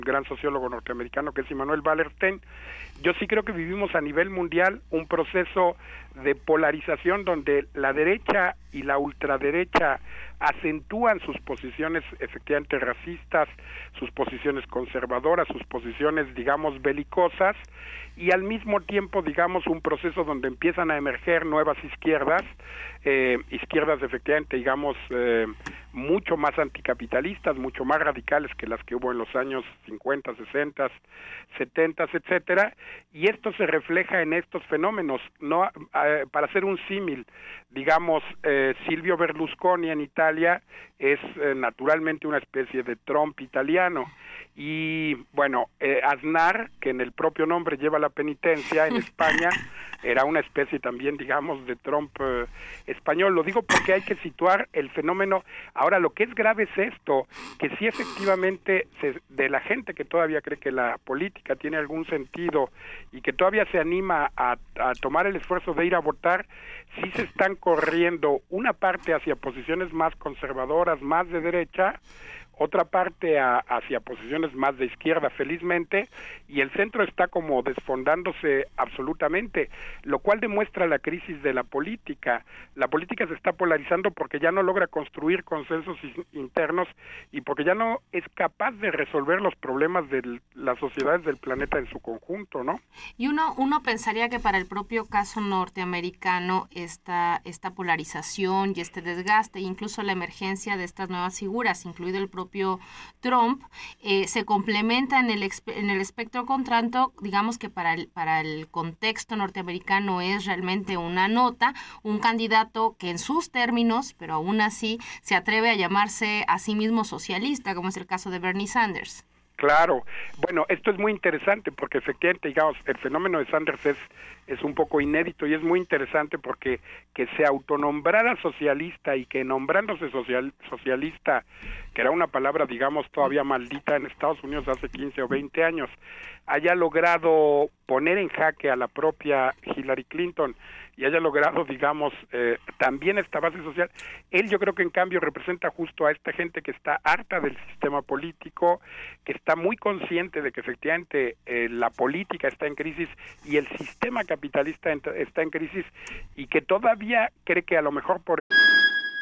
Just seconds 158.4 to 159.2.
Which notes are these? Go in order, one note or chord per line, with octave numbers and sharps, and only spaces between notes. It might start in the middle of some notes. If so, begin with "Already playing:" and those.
G#6